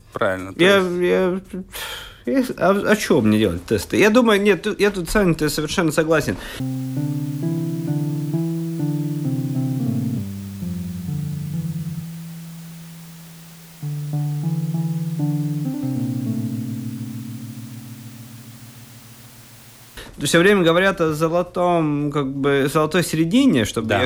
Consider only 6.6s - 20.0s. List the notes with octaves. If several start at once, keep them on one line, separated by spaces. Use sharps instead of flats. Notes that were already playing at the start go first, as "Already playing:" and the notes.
Already playing: C3 C4
D3 D4
E3 E4
D3 D4
E3 E4
D3 D4
C3 C4
C3 C4
A#3
A2 A3
G2 G3
F2 F3
D3
E3
D3
D3
E3
E3
D3 D4
C4
D4
C3 C4
A#2 A#3
A2 A3